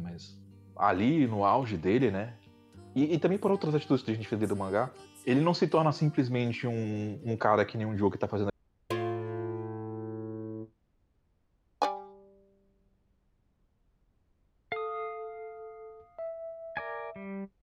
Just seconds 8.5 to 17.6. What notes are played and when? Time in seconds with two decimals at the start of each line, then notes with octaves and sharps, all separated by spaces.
8.90 A2 F4
11.82 G3 D5 G#5
14.72 A4 F5 D#6
16.19 E5
16.77 A#4 D5 G#5
17.16 G3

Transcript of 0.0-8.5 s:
Mas ali, no auge dele, né? E, e também por outras atitudes que a gente vê dentro do mangá, ele não se torna simplesmente um, um cara que nem um Joe que tá fazendo